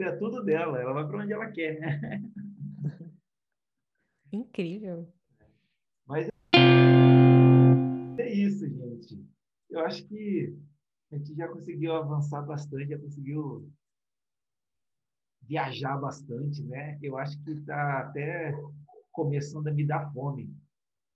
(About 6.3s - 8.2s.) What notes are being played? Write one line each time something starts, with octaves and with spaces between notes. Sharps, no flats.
C3 F4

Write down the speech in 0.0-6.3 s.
é tudo dela, ela vai para onde ela quer. Incrível. Mas